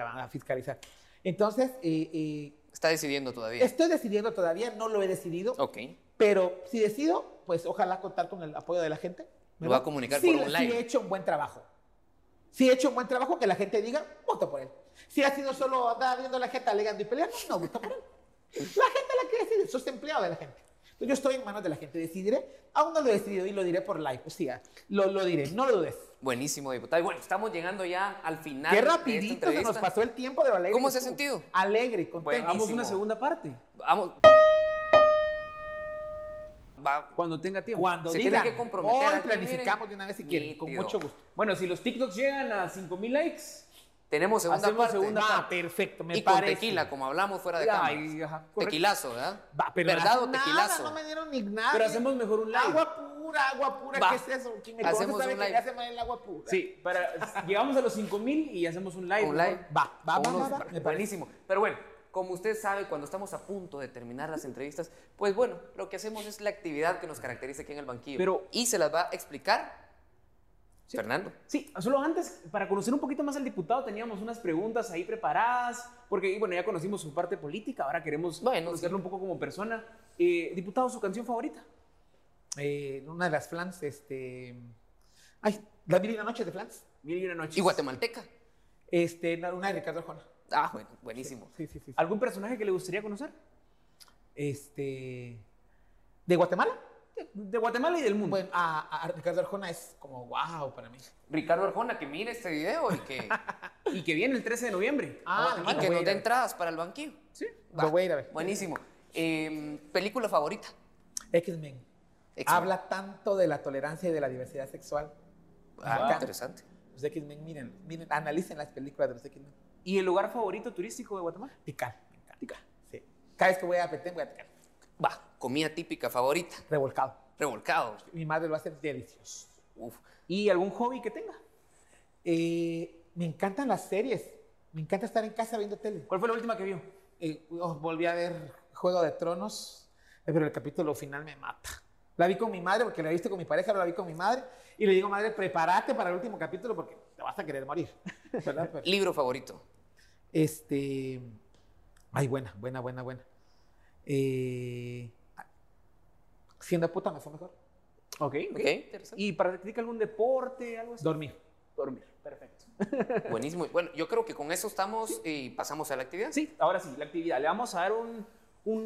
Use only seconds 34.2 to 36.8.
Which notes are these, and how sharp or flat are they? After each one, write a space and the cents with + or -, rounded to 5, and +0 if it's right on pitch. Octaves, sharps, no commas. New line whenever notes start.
D#5 +0
D#5 -25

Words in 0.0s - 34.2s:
van a fiscalizar. Entonces, eh, eh, Está decidiendo todavía. estoy decidiendo todavía, no lo he decidido. Ok. Pero si decido, pues ojalá contar con el apoyo de la gente. Lo va a comunicar Sí, por un live. Sí he hecho un buen trabajo. Si he hecho un buen trabajo, que la gente diga, voto por él. Si ha sido solo andar viendo a la gente alegando y peleando, no voto por él. La gente la que decide, sos empleado de la gente. Entonces yo estoy en manos de la gente, decidiré. Aún no lo he decidido y lo diré por live. O sea, lo, lo diré, no lo dudes. Buenísimo, diputado. Y bueno, estamos llegando ya al final. Qué de esta rapidito se entrevista. nos pasó el tiempo de lo alegre. ¿Cómo se ha sentido? Alegre, contento. Buenísimo. una segunda parte, Vamos,